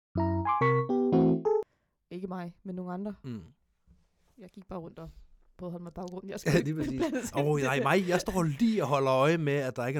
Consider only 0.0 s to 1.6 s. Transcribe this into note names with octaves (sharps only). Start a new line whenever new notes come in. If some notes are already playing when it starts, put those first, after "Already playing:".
F#2 E4 A#5
G#5 C6 D6
C3 A#4 C#6 B6
B3 G4
E3 A3 C4 E4 F#4
G#4 A4